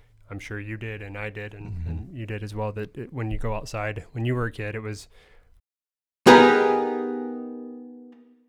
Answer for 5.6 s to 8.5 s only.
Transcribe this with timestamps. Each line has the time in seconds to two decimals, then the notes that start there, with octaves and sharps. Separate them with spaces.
6.27 B3 D#4 G4 G#4 A#4 B4